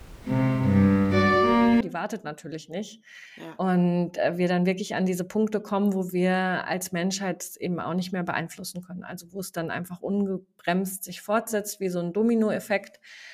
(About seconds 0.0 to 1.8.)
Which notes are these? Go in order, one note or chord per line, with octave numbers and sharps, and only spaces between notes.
C3 G#3
G2
F#4 D5
A#3